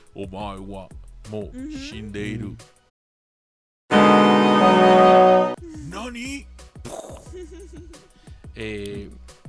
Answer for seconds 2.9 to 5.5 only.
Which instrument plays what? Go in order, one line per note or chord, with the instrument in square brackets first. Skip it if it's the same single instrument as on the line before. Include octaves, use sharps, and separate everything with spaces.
[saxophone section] B2 D#4 [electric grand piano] D3 G#3 A#3
[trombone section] F#3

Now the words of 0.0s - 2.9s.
Oh my wa mo shindeiru.